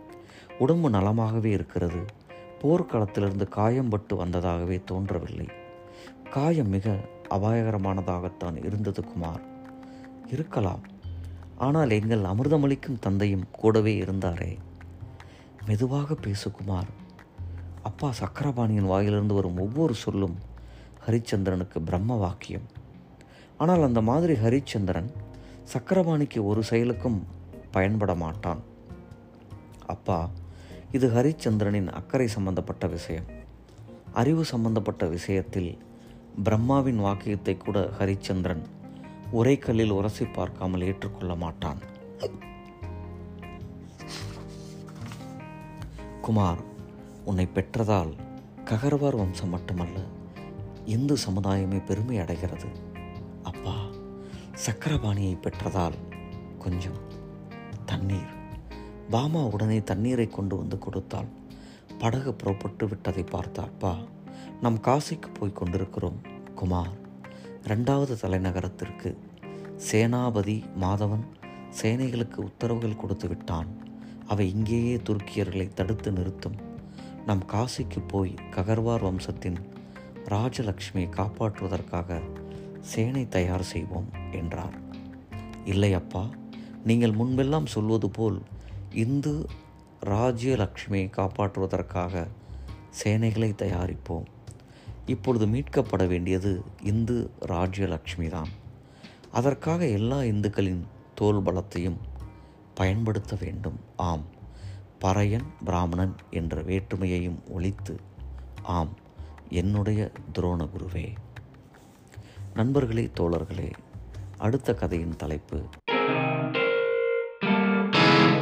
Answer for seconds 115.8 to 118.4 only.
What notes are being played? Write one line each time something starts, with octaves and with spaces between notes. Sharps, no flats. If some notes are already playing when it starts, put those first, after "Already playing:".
C4 G#4 A#4
C3 D#3
A#4 C5
G3 A#3 A4
C#3 E3 G#3 D#4 A4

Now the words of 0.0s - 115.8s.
உடம்பு நலமாகவே இருக்கிறது. போர்க்களத்திலிருந்து காயம்பட்டு வந்ததாகவே தோன்றவில்லை. காயம் மிக அபாயகரமானதாகத்தான் இருந்தது குமார். இருக்கலாம். ஆனால் எங்கள் அமிர்தமளிக்கும் தந்தையும் கூடவே இருந்தாரே. மெதுவாக பேசு குமார். அப்பா சக்கரபாணியின் வாயிலிருந்து வரும் ஒவ்வொரு சொல்லும் ஹரிச்சந்திரனுக்கு பிரம்ம வாக்கியம் ஆனால் அந்த மாதிரி ஹரிச்சந்திரன் சக்கரபாணிக்கு ஒரு செயலுக்கும் பயன்பட மாட்டான். அப்பா இது ஹரிச்சந்திரனின் அக்கறை சம்பந்தப்பட்ட விஷயம். அறிவு சம்பந்தப்பட்ட விஷயத்தில் பிரம்மாவின் வாக்கியத்தை கூட ஹரிச்சந்திரன் உரைக்கல்லில் உரசி பார்க்காமல் ஏற்றுக்கொள்ள மாட்டான். குமார் உன்னை பெற்றதால் ககர்வார் வம்சம் மட்டுமல்ல. இந்து சமுதாயமே பெருமை அடைகிறது? அப்பா சக்கரபாணியை பெற்றதால் கொஞ்சம் தண்ணீர். பாமா உடனே தண்ணீரை கொண்டு வந்து கொடுத்தாள். படகு புறப்பட்டு விட்டதை பார்த்த அப்பா நம் காசிக்கு போய் கொண்டிருக்கிறோம் குமார். ரெண்டாவது தலைநகரத்திற்கு சேனாபதி மாதவன் சேனைகளுக்கு உத்தரவுகள் கொடுத்து விட்டான். அவை இங்கேயே துருக்கியர்களை தடுத்து நிறுத்தும். நம் காசிக்கு போய் ககர்வார் வம்சத்தின் ராஜலக்ஷ்மியை காப்பாற்றுவதற்காக சேனை தயார் செய்வோம் என்றார். இல்லை அப்பா நீங்கள் முன்பெல்லாம் சொல்வது போல் இந்து ராஜ்யலக்ஷ்மியை காப்பாற்றுவதற்காக சேனைகளை தயாரிப்போம். இப்பொழுது மீட்கப்பட வேண்டியது இந்து ராஜ்யலக்ஷ்மி தான். அதற்காக எல்லா இந்துக்களின் தோல் பலத்தையும் பயன்படுத்த வேண்டும். ஆம் பறையன் பிராமணன் என்ற வேற்றுமையையும் ஒழித்து ஆம் என்னுடைய துரோண குருவே நண்பர்களே தோழர்களே அடுத்த கதையின் தலைப்பு